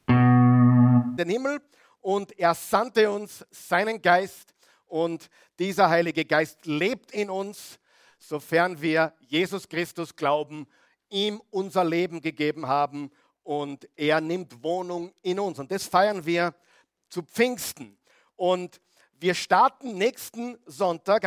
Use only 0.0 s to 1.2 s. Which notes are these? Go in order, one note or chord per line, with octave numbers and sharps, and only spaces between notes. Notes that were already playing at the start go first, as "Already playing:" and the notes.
B2